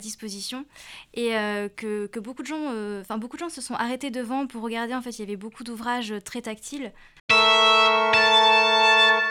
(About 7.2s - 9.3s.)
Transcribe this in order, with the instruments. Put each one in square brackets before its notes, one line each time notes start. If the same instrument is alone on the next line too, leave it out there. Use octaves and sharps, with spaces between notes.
[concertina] A3 A#4 C#6 [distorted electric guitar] E5
[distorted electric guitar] A5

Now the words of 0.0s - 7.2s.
disposition et que, que beaucoup de gens, enfin beaucoup de gens se sont arrêtés devant pour regarder. En fait, il y avait beaucoup d'ouvrages très tactiles